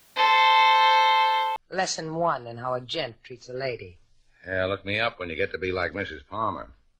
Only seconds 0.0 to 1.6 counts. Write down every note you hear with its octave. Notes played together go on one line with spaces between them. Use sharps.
A4 C5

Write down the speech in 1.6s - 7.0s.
Lesson one in how a gent treats a lady. Yeah, look me up when you get to be like Mrs. Palmer.